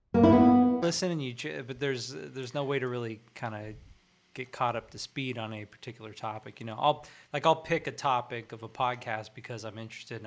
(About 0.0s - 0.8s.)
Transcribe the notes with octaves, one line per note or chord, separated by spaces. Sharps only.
A#3
E4
B3